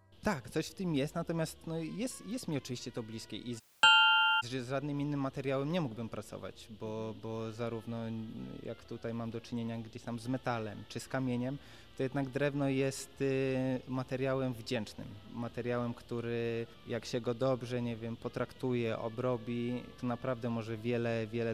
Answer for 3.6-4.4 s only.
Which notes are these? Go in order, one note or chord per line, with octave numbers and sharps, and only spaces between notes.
A5 F6 G6 F7 G7